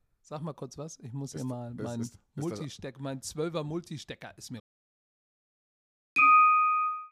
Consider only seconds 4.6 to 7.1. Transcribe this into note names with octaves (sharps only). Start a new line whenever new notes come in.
D#6 D7 D#7